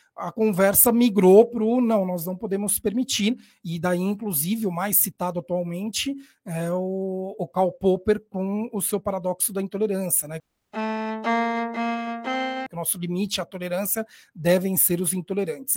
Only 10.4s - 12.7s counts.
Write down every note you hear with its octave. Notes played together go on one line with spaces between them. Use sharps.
A3
A#3
A#3
C4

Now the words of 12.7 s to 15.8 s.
que o nosso limite à tolerância devem ser os intolerantes.